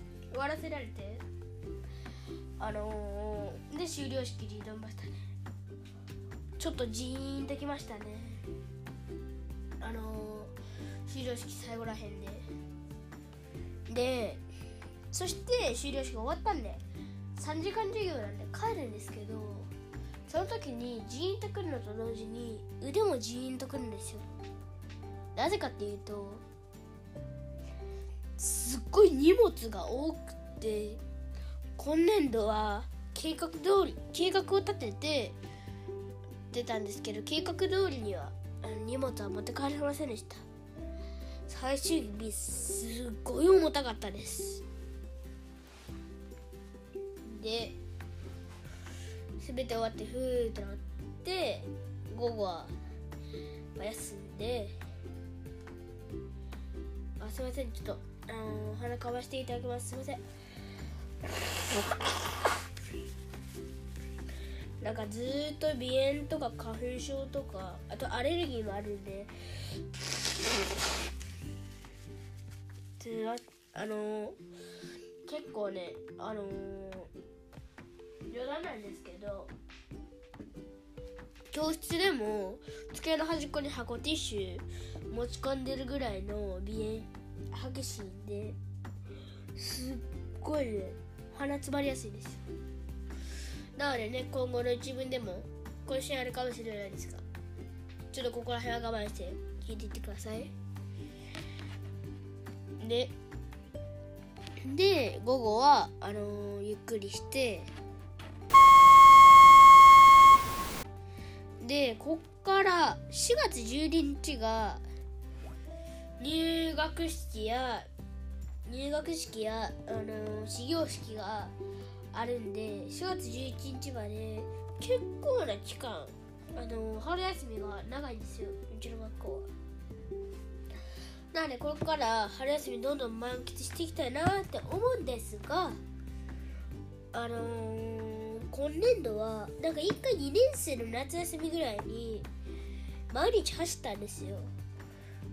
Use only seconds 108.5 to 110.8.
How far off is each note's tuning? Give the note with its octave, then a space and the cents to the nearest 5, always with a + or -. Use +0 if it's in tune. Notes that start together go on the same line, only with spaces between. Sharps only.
C#6 -35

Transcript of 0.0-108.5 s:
終わらせられてあのー、で終了式に挑みましたね。ちょっとジーンときましたね。あのー、終了式最後らへんで。でそして終了式終わったんで 3時間授業なんで帰るんです その時にジーンとくるのと同時に腕もジーンとくるんですよ。なぜかっていうとすっごい荷物が多くて今年度は計画通り計画を立てて出たんですけど計画通りには荷物は持って帰れませんでした。最終日すっごい重たかったです。で全て終わってふーってなって午後は休んであすいませんちょっとあの鼻かましていただきます。すいません。なんかずっと鼻炎とか花粉症とかあとアレルギーもあるんで。あの結構ねあの冗談なんですけど。教室でも机の端っこに箱ティッシュ持ち込んでるぐらいの鼻炎激しいんですっごいね鼻詰まりやすいです。なのでね今後の一文でもこシーンあるかもしれないですがちょっとここら辺は我慢して聞いていってください。でで午後はあのー、ゆっくりして